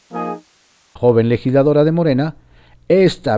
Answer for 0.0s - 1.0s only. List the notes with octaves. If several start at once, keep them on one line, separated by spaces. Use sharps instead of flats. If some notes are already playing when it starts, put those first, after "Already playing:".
F3 A#3 D#4 G#4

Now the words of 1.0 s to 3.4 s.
joven legisladora de Morena, esta